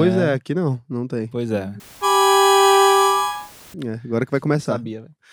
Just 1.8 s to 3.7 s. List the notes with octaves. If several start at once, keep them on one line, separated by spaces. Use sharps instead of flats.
G4 G#5 B5 D6